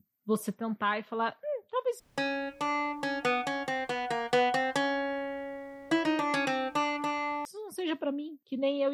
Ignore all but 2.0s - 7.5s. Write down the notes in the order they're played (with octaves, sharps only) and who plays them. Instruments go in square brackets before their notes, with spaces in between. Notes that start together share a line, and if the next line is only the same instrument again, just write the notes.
[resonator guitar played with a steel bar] C#4
D4
C#4
B3
C#4
C4
B3
A#3
B3
C4
C#4
E4
D#4
D4
C#4
C4
D4
D4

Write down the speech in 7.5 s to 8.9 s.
isso não seja pra mim, que nem eu